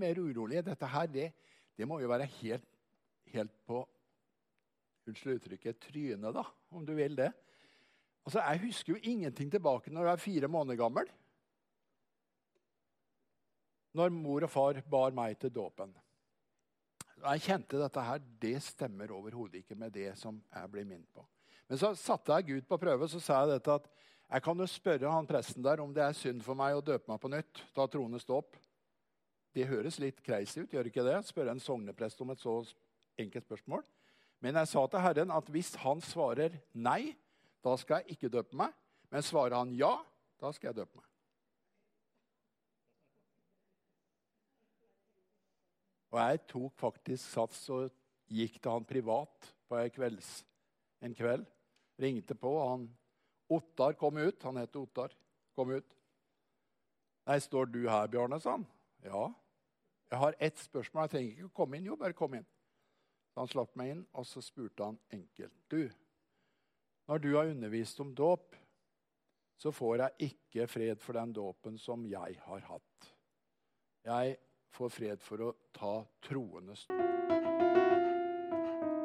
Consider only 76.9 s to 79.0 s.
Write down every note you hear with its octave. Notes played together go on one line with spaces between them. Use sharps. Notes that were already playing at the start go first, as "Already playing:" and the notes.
Already playing: F#4
F4
E4
E4
F4
F#4
F4
E4
D#4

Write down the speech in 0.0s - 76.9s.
mer urolig. Dette her, det, det må jo være helt, helt på Unnskyld uttrykket trynet, da, om du vil det. Altså, Jeg husker jo ingenting tilbake når jeg er fire måneder gammel. Når mor og far bar meg til dåpen. Jeg kjente dette her, det stemmer overhodet ikke med det som jeg blir minnet på. Men så satte jeg Gud på prøve så sa jeg dette at jeg kan jo spørre han presten der om det er synd for meg å døpe meg på nytt. ta troende ståp. Det høres litt crazy ut, gjør ikke det? Spørre en sogneprest om et så enkelt spørsmål. Men jeg sa til Herren at hvis han svarer nei, da skal jeg ikke døpe meg. Men svarer han ja, da skal jeg døpe meg. Og jeg tok faktisk sats og gikk til han privat på en, kvelds, en kveld. Ringte på. han Ottar kom ut. Han het Ottar. Kom ut. 'Nei, står du her, Bjarne?' sa han. 'Ja.' 'Jeg har ett spørsmål. Jeg trenger ikke å komme inn.' 'Jo, bare kom inn.' Så han slapp meg inn, og så spurte han enkelt. 'Du, når du har undervist om dåp, så får jeg ikke fred for den dåpen som jeg har hatt.' Jeg får fred for å ta troendes